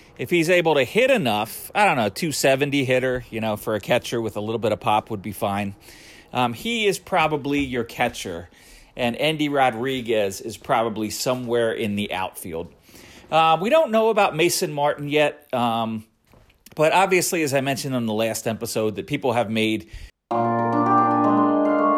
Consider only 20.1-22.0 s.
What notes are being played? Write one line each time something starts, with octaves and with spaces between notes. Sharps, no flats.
A#2
D5
A#4
D4
G4
D4
G#5
G#3
C6
F5
A3